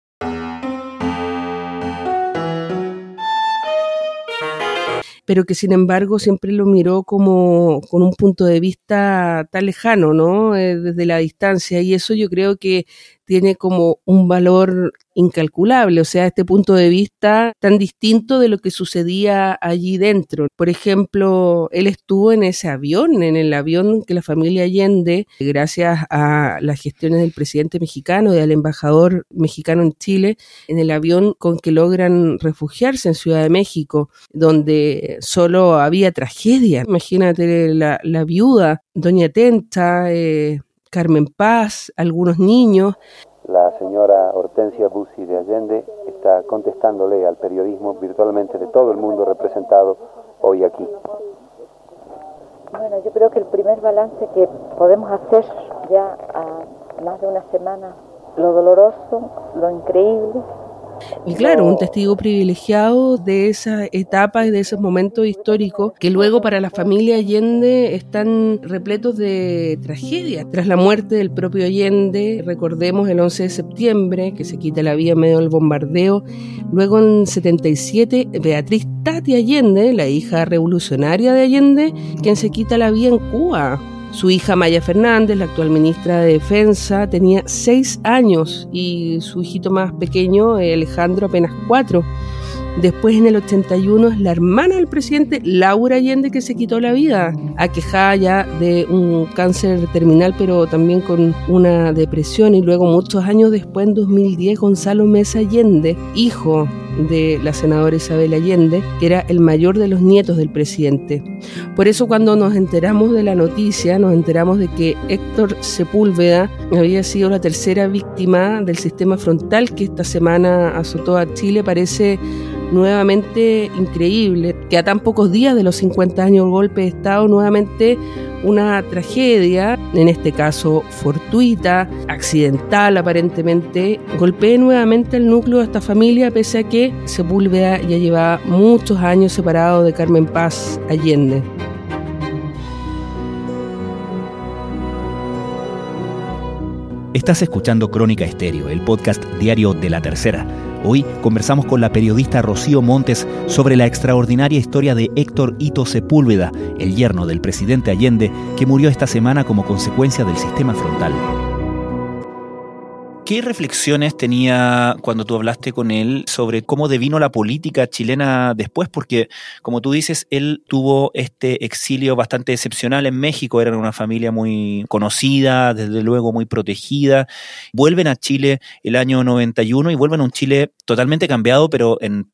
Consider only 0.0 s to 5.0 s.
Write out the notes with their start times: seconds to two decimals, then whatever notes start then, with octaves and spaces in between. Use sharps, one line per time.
0.21 E2
0.63 C4
1.00 F2
1.81 F2
2.05 F#4
2.35 E3
2.69 F#3
3.20 A5
3.66 D#5
4.29 A#4
4.40 D#3
4.58 B3 F4 G#4
4.74 F4 C5
4.86 E2 B2 D#3 G#4 A#4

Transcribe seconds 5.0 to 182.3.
pero que sin embargo siempre lo miró como con un punto de vista tan lejano, ¿no? Eh, desde la distancia. Y eso yo creo que tiene como un valor incalculable, o sea, este punto de vista tan distinto de lo que sucedía allí dentro. Por ejemplo, él estuvo en ese avión, en el avión que la familia Allende, gracias a las gestiones del presidente mexicano y al embajador mexicano en Chile, en el avión con que logran refugiarse en Ciudad de México, donde solo había tragedia. Imagínate la, viuda, doña Tenta, eh, Carmen Paz, algunos niños. La señora Hortensia Bussi de Allende está contestándole al periodismo virtualmente de todo el mundo representado hoy aquí. Bueno, yo creo que el primer balance que podemos hacer ya a más de una semana, lo doloroso, lo increíble, y claro, un testigo privilegiado de esa etapa y de esos momentos históricos que luego para la familia Allende están repletos de tragedia. Tras la muerte del propio Allende, recordemos el 11 de septiembre, que se quita la vida en medio del bombardeo. Luego en 77, Beatriz Tati Allende, la hija revolucionaria de Allende, quien se quita la vida en Cuba su hija Maya Fernández, la actual ministra de Defensa, tenía seis años y su hijito más pequeño, Alejandro, apenas cuatro. Después, en el 81, es la hermana del presidente, Laura Allende, que se quitó la vida, aquejada ya de un cáncer terminal, pero también con una depresión. Y luego, muchos años después, en 2010, Gonzalo Mesa Allende, hijo de la senadora Isabel Allende, que era el mayor de los nietos del presidente. Por eso cuando nos enteramos de la noticia, nos enteramos de que Héctor Sepúlveda había sido la tercera víctima del sistema frontal que esta semana azotó a Chile, parece nuevamente increíble, que a tan pocos días de los 50 años del golpe de Estado, nuevamente una tragedia, en este caso fortuita, accidental aparentemente, golpee nuevamente el núcleo de esta familia, pese a que Sepúlveda ya llevaba muchos años separado de Carmen Paz Allende. Estás escuchando Crónica Estéreo, el podcast diario de la tercera. Hoy conversamos con la periodista Rocío Montes sobre la extraordinaria historia de Héctor Ito Sepúlveda, el yerno del presidente Allende, que murió esta semana como consecuencia del sistema frontal. ¿Qué reflexiones tenía cuando tú hablaste con él sobre cómo devino la política chilena después? Porque, como tú dices, él tuvo este exilio bastante excepcional en México, eran una familia muy conocida, desde luego muy protegida. Vuelven a Chile el año 91 y vuelven a un Chile totalmente cambiado, pero en